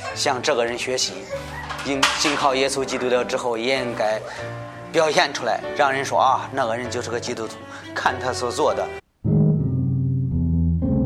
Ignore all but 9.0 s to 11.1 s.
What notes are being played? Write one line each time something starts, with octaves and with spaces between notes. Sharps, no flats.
A2 D#3 F#3 G#3
F#2 C3
E2
C2 C#3 A3 C4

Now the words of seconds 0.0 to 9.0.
向这个人学习，应信靠耶稣基督了之后，也应该。表现出来，让人说啊，那个人就是个基督徒，看他所做的，